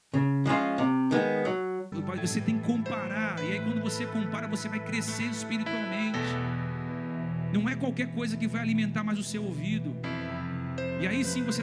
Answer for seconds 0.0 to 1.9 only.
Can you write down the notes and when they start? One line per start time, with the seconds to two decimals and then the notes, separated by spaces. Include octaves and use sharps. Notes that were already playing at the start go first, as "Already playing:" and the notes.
0.14 C#3
0.46 F3 G#3 C#4 F4
0.78 C3
1.11 D#3 G#3 B3
1.45 F#3